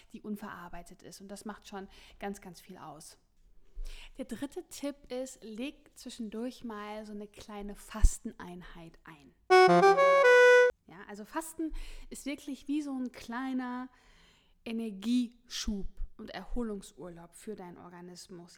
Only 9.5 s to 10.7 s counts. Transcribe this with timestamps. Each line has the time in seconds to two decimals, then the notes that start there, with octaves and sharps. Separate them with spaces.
9.51 F#4
9.68 F3
9.82 G4
9.97 C#5
10.24 B4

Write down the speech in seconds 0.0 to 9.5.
die unverarbeitet ist. Und das macht schon ganz, ganz viel aus. Der dritte Tipp ist, leg zwischendurch mal so eine kleine Fasteneinheit ein.